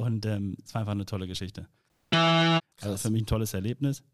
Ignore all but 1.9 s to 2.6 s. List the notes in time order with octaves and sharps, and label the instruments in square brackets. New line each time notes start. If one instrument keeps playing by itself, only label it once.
[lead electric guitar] E3